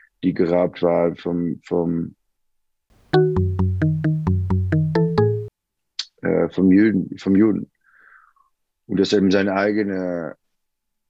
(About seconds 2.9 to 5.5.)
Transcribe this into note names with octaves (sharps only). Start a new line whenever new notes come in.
D#3 F#4
F#2
F#2
D#3
D#3
F#2
F#2
D#3
E3 A4
A2 G#4